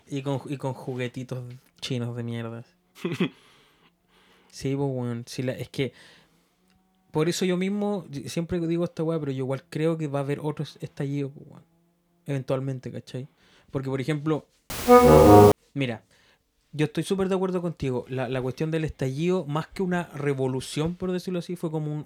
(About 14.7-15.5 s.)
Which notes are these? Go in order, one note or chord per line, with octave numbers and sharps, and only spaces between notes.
B3
D#2
G#2